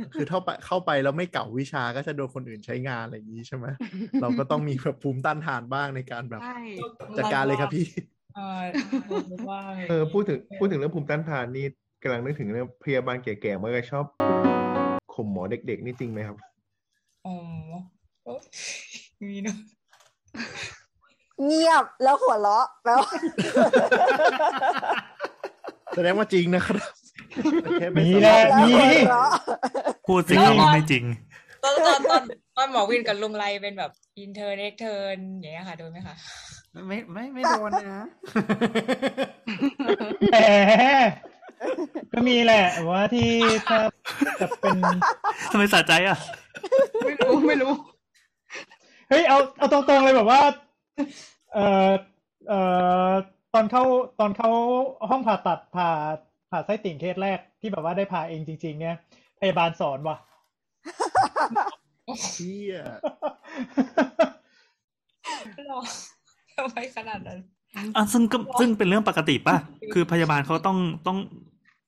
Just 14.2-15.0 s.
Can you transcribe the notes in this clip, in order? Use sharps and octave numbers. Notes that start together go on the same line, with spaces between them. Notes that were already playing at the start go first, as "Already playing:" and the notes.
Already playing: G#2 C#4 D#4 F#4
F#3
B3
C#4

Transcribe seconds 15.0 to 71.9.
ข่มหมอเด็กๆนี่จริงไหมครับอ๋อเอ้ยมีเนอะเงียบแล้วหัวเราะแปลว่าแสดงว่าจริงนะครับแค่ไมีแหละแล้วมีหัวเราะพูดสิครับว่าไม่จริงตอนตอนตอนตอนหมอวินกับลุงไรเป็นแบบอินเทอร์เน็กเทิร์นอย่างเงี้ยค่ะโดนไหมคะไม่ไม่ไม่โดนนะแหมก็มีแหละว่าที่ถ้าจะเป็นทำไมสะใจอะไม่รู้ไม่รู้เฮ้ยเอาเอาตรงๆเลยแบบว่าเอ่อเอ่อตอนเข้าตอนเข้าห้องผ่าตัดผ่าผ่าไส้ติ่งเคสแรกที่แบบว่าได้ผ่าเองจริง ๆ เนี่ยพยาบาลสอนว่ะเชี่ยหรอทำไมขนาดนั้นอะซึ่งก็ซึ่งเป็นเรื่องปกติป่ะคือพยาบาลเขาต้องต้อง